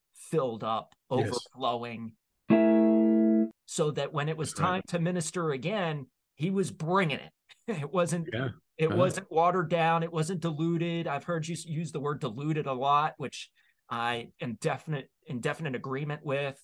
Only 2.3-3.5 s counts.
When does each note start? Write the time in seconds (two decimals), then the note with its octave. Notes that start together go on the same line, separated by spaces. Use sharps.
2.50 A3 E4 G#4 A#4 E5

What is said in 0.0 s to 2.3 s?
filled up, overflowing, yes.